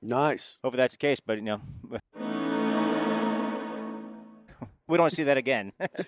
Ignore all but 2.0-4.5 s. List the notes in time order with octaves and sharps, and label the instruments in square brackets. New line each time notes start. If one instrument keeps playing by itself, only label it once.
[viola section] E3 A3 B3 C#4 D#4